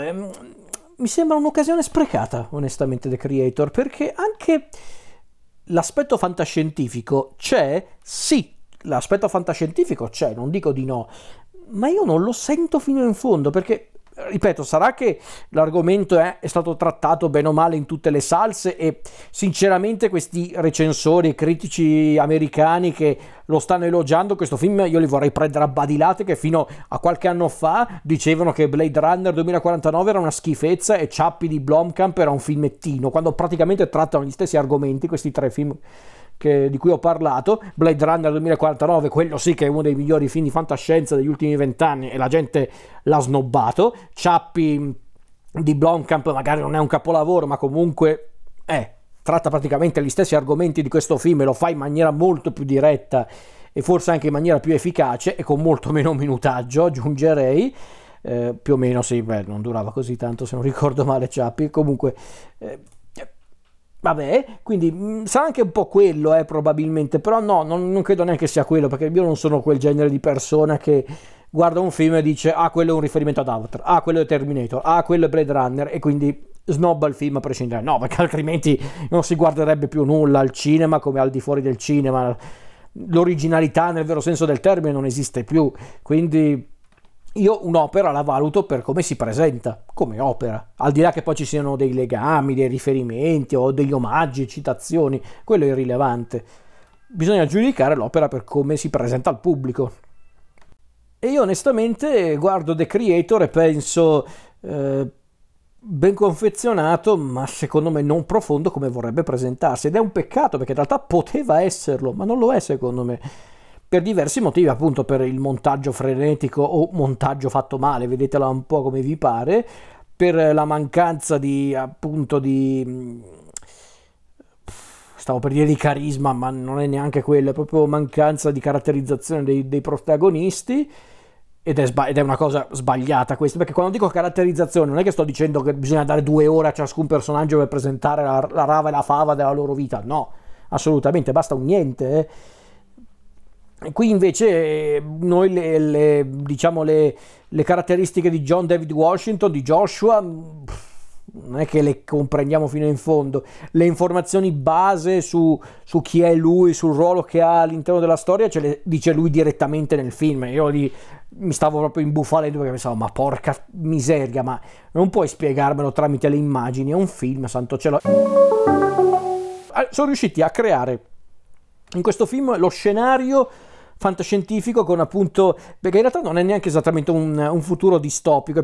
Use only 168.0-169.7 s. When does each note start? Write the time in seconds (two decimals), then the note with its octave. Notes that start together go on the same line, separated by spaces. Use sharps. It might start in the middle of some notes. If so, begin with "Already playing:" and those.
168.05 A2 G3 D4 C#5
168.26 C#5
168.36 C#5
168.51 A4
168.66 F#2 C#3 F#3 A3 D4 G4
168.82 G4
168.98 F#4
169.13 F#4